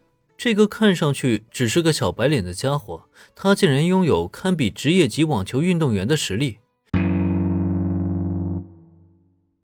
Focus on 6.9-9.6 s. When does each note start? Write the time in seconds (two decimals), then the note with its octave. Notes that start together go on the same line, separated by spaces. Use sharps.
6.93 F#2 E3